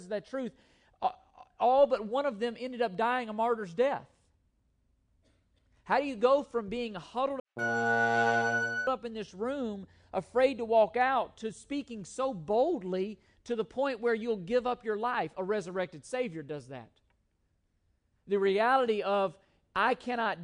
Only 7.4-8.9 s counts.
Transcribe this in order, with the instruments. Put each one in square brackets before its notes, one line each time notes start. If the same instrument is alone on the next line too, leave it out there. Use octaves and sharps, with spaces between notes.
[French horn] A#2 [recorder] F#6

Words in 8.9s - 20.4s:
up in this room, afraid to walk out, to speaking so boldly to the point where you'll give up your life? A resurrected Savior does that. The reality of, I cannot